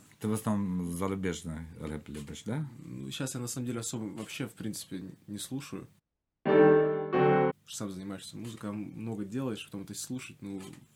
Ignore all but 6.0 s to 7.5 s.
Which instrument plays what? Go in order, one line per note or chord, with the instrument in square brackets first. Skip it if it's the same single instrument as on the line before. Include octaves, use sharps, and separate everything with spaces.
[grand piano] D#3 G3 D4 A4
D3 F#3 C4 F#4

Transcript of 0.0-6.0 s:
Ты в основном зарубежный рэп любишь, да? Ну, сейчас я, на самом деле, особо вообще, в принципе, не слушаю.